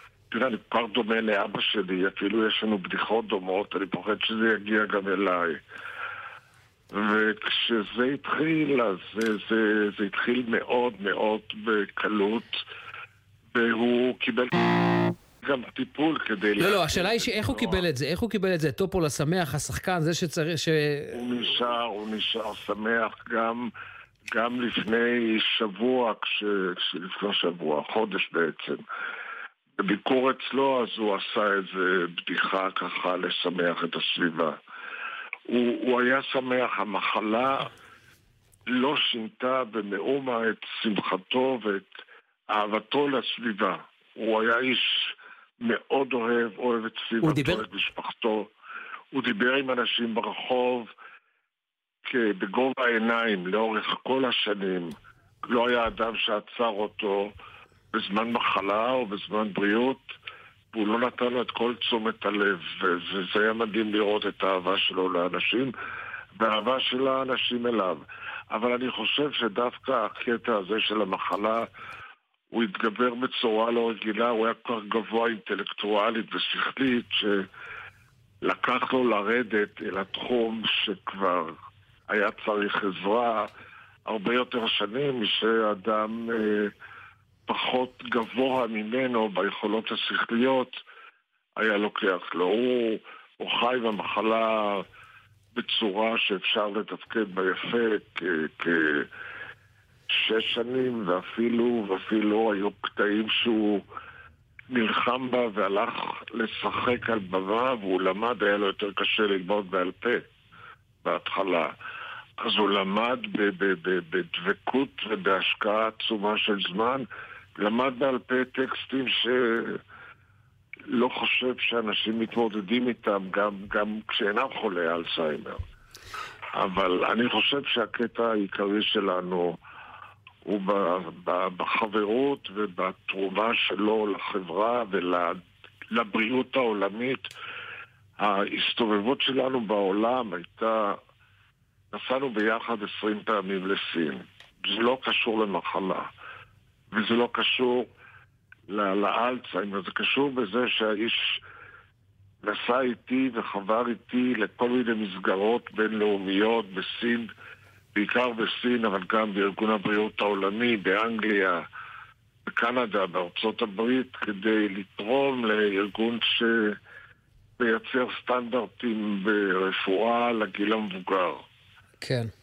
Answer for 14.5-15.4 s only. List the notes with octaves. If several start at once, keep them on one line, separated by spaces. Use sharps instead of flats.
A#2 F3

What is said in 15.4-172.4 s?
גם טיפול כדי... לא, לא, השאלה היא שאיך הוא. קיבל את זה, איך הוא קיבל את זה, טופול השמח, השחקן, זה שצריך, ש... הוא נשאר, הוא נשאר שמח גם, גם לפני שבוע, כש, לפני שבוע, חודש בעצם. בביקור אצלו אז הוא עשה איזה בדיחה ככה לשמח את הסביבה. הוא, הוא היה שמח, המחלה לא שינתה במאומה את שמחתו ואת אהבתו לסביבה. הוא היה איש מאוד אוהב, אוהב את סביבתו, דיבר- את משפחתו. הוא דיבר עם אנשים ברחוב בגובה העיניים לאורך כל השנים. לא היה אדם שעצר אותו בזמן מחלה או בזמן בריאות והוא לא נתן לו את כל תשומת הלב, וזה היה מדהים לראות את האהבה שלו לאנשים, והאהבה של האנשים אליו. אבל אני חושב שדווקא הקטע הזה של המחלה, הוא התגבר בצורה לא רגילה, הוא היה כל כך גבוה אינטלקטואלית ושכלית, שלקח לו לרדת אל התחום שכבר היה צריך עזרה הרבה יותר שנים משאדם אה, פחות גבוה ממנו ביכולות השכליות היה לוקח לו. הוא, הוא חי במחלה בצורה שאפשר לתפקד בה יפה כשש שנים, ואפילו, ואפילו היו קטעים שהוא נלחם בה והלך לשחק על במה והוא למד, היה לו יותר קשה ללמוד בעל פה בהתחלה. אז הוא למד בדבקות ובהשקעה עצומה של זמן, למד בעל פה טקסטים שלא חושב שאנשים מתמודדים איתם גם, גם כשאינם חולי אלצהיימר. אבל אני חושב שהקטע העיקרי שלנו הוא בחברות ובתרומה שלו לחברה ולבריאות העולמית. ההסתובבות שלנו בעולם הייתה נסענו ביחד עשרים פעמים לסין. זה לא קשור למחלה, וזה לא קשור לאלצהיימר, זה קשור בזה שהאיש נסע איתי וחבר איתי לכל מיני מסגרות בינלאומיות בסין, בעיקר בסין, אבל גם בארגון הבריאות העולמי, באנגליה, בקנדה, בארצות הברית, כדי לתרום לארגון שמייצר סטנדרטים ברפואה לגיל המבוגר. כן.